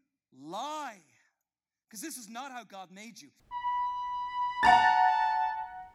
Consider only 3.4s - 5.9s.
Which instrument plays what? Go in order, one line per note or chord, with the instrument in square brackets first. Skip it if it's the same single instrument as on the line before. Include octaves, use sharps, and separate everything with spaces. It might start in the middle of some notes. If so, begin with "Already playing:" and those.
[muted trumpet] B5
[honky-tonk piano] F#5 A#5 A6 [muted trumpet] A5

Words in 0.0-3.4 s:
lie. Because this is not how God made you.